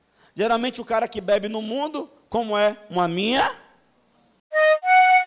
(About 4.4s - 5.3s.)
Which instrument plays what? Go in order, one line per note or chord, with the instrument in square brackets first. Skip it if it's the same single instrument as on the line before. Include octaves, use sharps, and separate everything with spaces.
[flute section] D#5
F#5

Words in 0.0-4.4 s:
Geralmente o cara que bebe no mundo, como é? Uma minha?